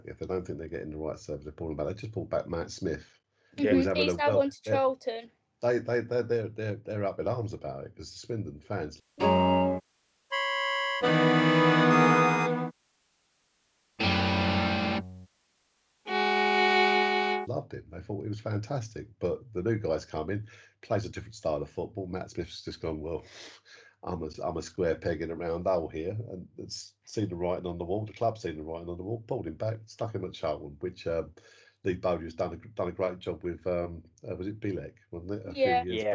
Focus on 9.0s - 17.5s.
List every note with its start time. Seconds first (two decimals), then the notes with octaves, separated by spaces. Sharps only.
9.20 F#2 F#3 G#3 C#4 C#5 A#5
10.32 C#5 B5 C6
11.03 D#3 E3 B3 D#4 D5 B5
11.90 A#3 G#4 D#6
14.00 F#2 A2 G3
16.08 G#3 F#4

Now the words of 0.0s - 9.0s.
If they don't think they're getting the right service, they pull them back. They just pulled back Matt Smith. Yeah, mhm, he's he's now gone to. Charlton. They they they they're they're they're up in arms about it because the Swindon fans